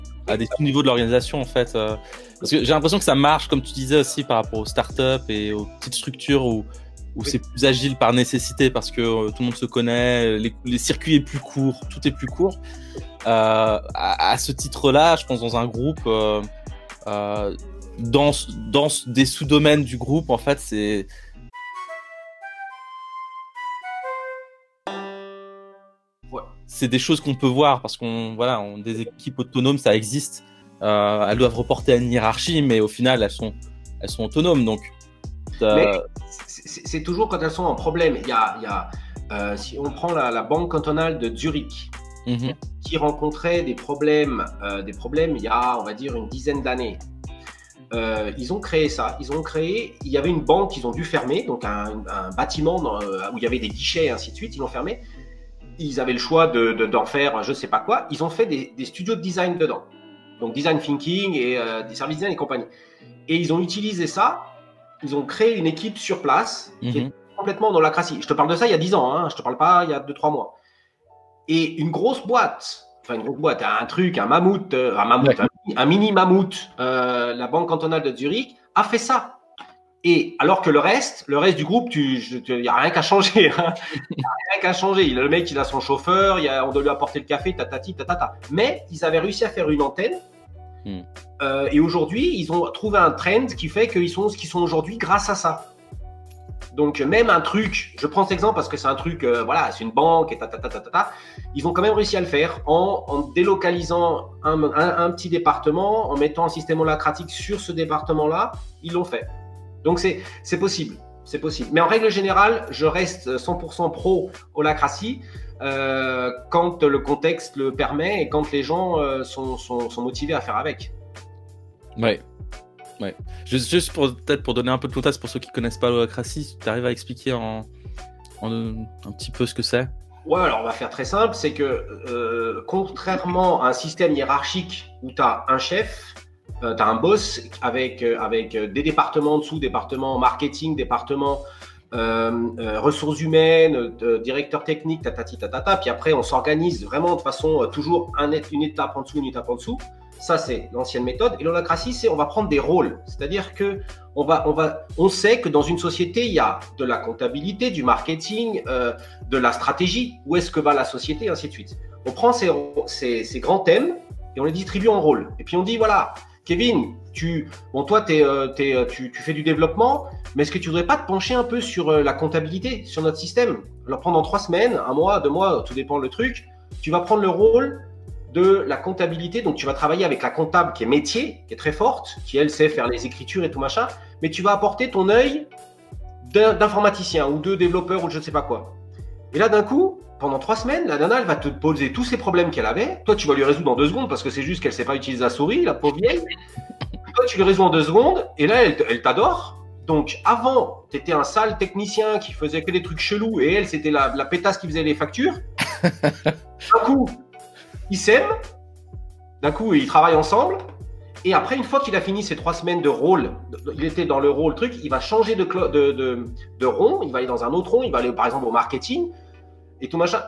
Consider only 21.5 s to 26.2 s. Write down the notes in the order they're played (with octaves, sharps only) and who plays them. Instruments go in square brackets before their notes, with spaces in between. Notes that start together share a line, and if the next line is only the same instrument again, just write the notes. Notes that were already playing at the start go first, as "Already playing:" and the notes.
[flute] B5
C#6
E5
G5
C6
B5
F#5
C5
[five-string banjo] G3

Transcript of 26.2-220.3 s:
c'est des choses qu'on peut voir parce qu'on voilà, on, des équipes autonomes, ça existe. Euh, elles doivent reporter à une hiérarchie, mais au final, elles sont, elles sont autonomes. Donc, c'est toujours quand elles sont en problème. Il y a, il y a euh, si on prend la, banque cantonale de Zurich, mhm. qui rencontrait des problèmes, euh, des problèmes il y a, on va dire, une dizaine d'années. Euh, ils ont créé ça. Ils ont créé. Il y avait une banque qu'ils ont dû fermer, donc un, un bâtiment dans, où il y avait des guichets et ainsi de suite. Ils l'ont fermé ils avaient le choix de, d'en faire je sais pas quoi. Ils ont fait des, des, studios de design dedans. Donc design thinking et des services design et compagnie. Et ils ont utilisé ça. Ils ont créé une équipe sur place qui est mhm. Complètement dans la crassie. Je te parle de ça il y a 10 ans. Hein, je te parle pas il y a 2-3 mois. Et une grosse boîte, enfin une grosse boîte, un truc, un mammouth, euh, un mammouth, un, mini mammouth, euh, la banque cantonale de Zurich a fait ça. Et alors que le reste, le reste du groupe, il n'y a rien qu'à changer. Hein. Il n'y a rien qu'à changer. Le mec, il a son chauffeur, y a, on doit lui apporter le café, tatati, tatata. Mais ils avaient réussi à faire une antenne. Hmm. Euh, et aujourd'hui, ils ont trouvé un trend qui fait qu'ils sont ce qu'ils sont aujourd'hui grâce à ça. Donc même un truc, je prends cet exemple parce que c'est un truc, euh, voilà, c'est une banque et ta, ta, ta, ta, ils ont quand même réussi à le faire en, délocalisant un, petit département, en mettant un système holacratique sur ce département-là, ils l'ont fait. Donc c'est possible, c'est possible. Mais en règle générale, je reste 100% pro holacratie euh, quand le contexte le permet et quand les gens euh, sont, sont, motivés à faire avec. Ouais. Ouais. Juste, pour peut-être pour donner un peu de contexte pour ceux qui connaissent pas l'holacratie, tu arrives à expliquer en, un petit peu ce que c'est? Ouais, alors on va faire très simple, c'est que euh, contrairement à un système hiérarchique où tu as un chef, euh, tu as un boss avec, euh, avec euh, des départements en dessous, département marketing, département ressources humaines, directeur technique, tatati, tatata. Puis après, on s'organise vraiment de façon toujours un, une étape en dessous, une étape en dessous. Ça, c'est l'ancienne méthode. Et l'holacratie, c'est on va prendre des rôles. C'est-à-dire que on va, on va, on sait que dans une société, il y a de la comptabilité, du marketing, de la stratégie. Où est-ce que va la société, ainsi de suite. On prend ces, grands thèmes et on les distribue en rôles. Et puis on dit voilà, Kevin, tu, bon, toi, euh, euh, tu, fais du développement, mais est-ce que tu voudrais pas te pencher un peu sur euh, la comptabilité, sur notre système? Alors pendant trois semaines, un mois, deux mois, tout dépend le truc, tu vas prendre le rôle de la comptabilité. Donc tu vas travailler avec la comptable qui est métier, qui est très forte, qui elle sait faire les écritures et tout machin, mais tu vas apporter ton œil d'informaticien ou de développeur ou je ne sais pas quoi. Et là, d'un coup, pendant trois semaines, la nana, elle va te poser tous ces problèmes qu'elle avait. Toi, tu vas lui résoudre en deux secondes parce que c'est juste qu'elle ne sait pas utiliser la souris, la pauvre vieille. Toi, tu lui résous en deux secondes et là, elle, t'adore. Donc, avant, tu étais un sale technicien qui faisait que des trucs chelous et elle, c'était la, pétasse qui faisait les factures. D'un coup, ils s'aiment. D'un coup, ils travaillent ensemble. Et après, une fois qu'il a fini ses trois semaines de rôle, il était dans le rôle truc, il va changer de, de, de, de rond, il va aller dans un autre rond, il va aller par exemple au marketing et tout machin.